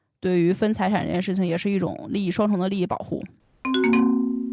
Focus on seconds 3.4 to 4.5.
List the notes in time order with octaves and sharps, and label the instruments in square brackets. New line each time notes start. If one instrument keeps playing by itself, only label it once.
[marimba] C4
F#4
A#3
C4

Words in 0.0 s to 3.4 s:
对于分财产这件事情也是一种利益双重的利益保护。